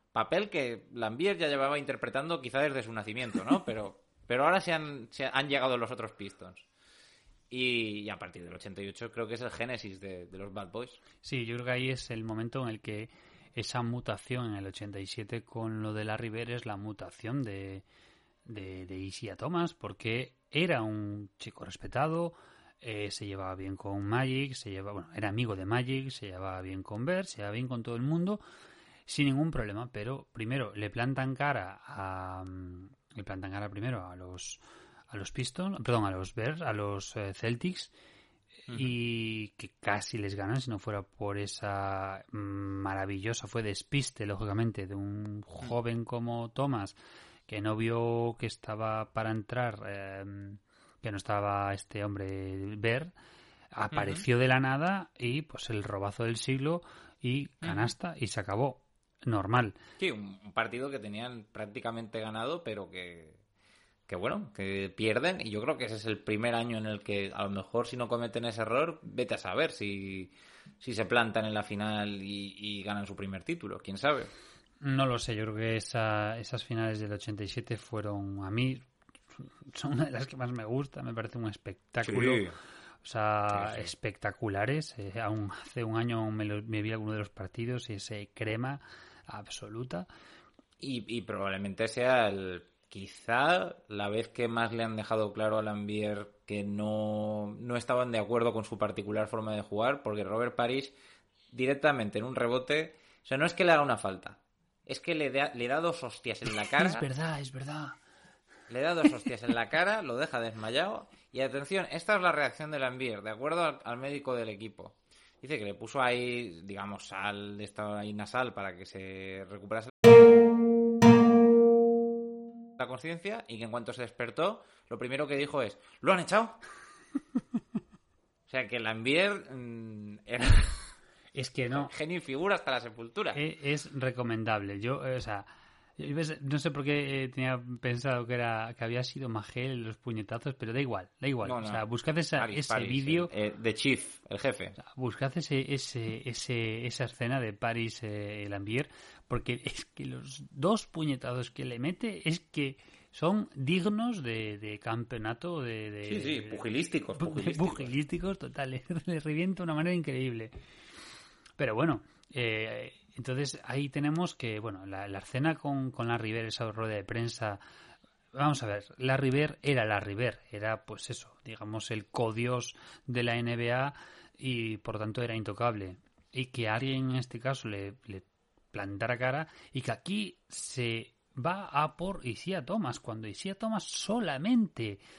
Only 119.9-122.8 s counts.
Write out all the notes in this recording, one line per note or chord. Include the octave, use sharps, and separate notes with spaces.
A#3
A#3